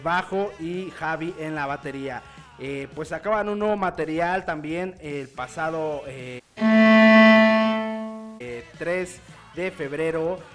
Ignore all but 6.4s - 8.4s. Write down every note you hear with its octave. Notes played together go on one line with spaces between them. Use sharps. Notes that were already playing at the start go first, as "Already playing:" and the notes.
A3